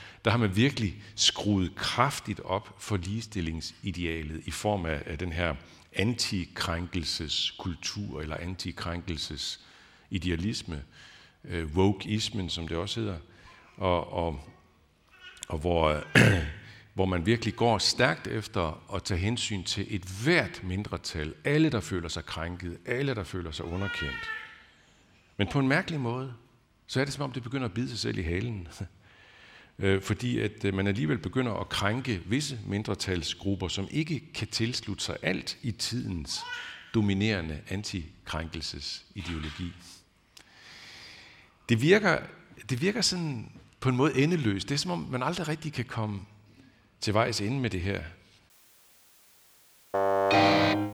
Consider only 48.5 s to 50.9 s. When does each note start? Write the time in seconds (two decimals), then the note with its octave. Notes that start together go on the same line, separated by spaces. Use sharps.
49.94 G2
50.32 G#2 G4 D#5 F5 G5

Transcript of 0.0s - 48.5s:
der har man virkelig skruet kraftigt op for ligestillingsidealet i form af, af den her antikrænkelseskultur, eller antikrænkelsesidealisme, øh, wokeismen, som det også hedder, og, og, og hvor, hvor man virkelig går stærkt efter at tage hensyn til et hvert mindretal, alle der føler sig krænket, alle der føler sig underkendt. Men på en mærkelig måde, så er det som om det begynder at bide sig selv i halen. Øh, fordi at øh, man alligevel begynder at krænke visse mindretalsgrupper, som ikke kan tilslutte sig alt i tidens dominerende antikrænkelsesideologi. Det virker, det virker sådan på en måde endeløst. Det er som om, man aldrig rigtig kan komme til vejs ende med det her,